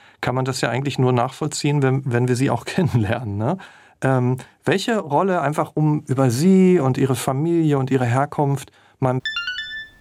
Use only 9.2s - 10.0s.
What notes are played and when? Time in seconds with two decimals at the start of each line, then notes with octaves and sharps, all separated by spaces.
9.25 A6
9.36 F6
9.47 F#6
9.58 A6